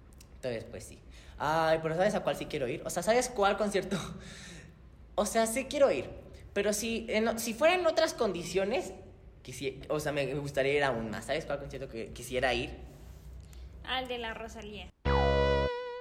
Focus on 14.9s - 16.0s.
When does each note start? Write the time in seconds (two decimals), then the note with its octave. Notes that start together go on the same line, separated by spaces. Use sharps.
15.05 C#2 B4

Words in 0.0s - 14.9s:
Entonces, pues sí. Ay, pero ¿sabes a cuál sí quiero ir? O sea, ¿sabes cuál concierto? O sea, sí quiero ir. Pero si, en- si fuera en otras condiciones, o sea, me me gustaría ir aún más. ¿Sabes cuál concierto que quisiera ir? Al de la Rosalía.